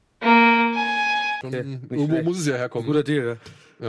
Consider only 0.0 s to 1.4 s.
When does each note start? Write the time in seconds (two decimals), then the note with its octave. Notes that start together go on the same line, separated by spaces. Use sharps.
0.23 A#3
0.74 G#5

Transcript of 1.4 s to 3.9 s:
schon, irgendwo schlecht. muss es ja herkommen. Guter Deal, ja.